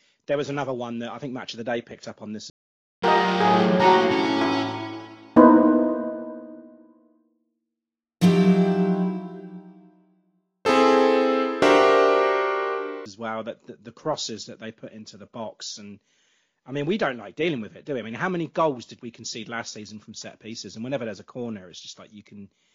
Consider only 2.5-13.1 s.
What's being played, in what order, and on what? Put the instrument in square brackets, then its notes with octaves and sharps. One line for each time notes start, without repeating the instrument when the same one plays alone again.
[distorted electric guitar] F#3 D5 [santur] F4 G4 F#5 [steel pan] A#4 D#5
[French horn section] A2 [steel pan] G#4
[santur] F#3 D4 [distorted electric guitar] A#3 B5 [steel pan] F#4 A#5
[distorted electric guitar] C#4
[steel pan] E4
A#3 B3 D#4 E4 B4 C5
[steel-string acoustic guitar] F3 F#3 D#4 E4 G4
[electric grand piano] C4 E4 G#4 A4 C5
D4 F#4 G4 A#4 C5 E5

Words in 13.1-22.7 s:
as well. That the, the crosses that they put into the box, and I mean, we don't like dealing with it, do we? I mean, how many goals did we concede last season from set pieces? And whenever there's a corner, it's just like you can